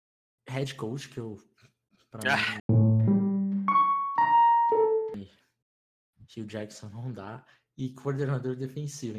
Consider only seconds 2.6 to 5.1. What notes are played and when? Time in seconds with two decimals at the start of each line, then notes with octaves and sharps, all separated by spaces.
2.69 A2
3.08 G3
3.68 C#6
4.18 A#5
4.72 A4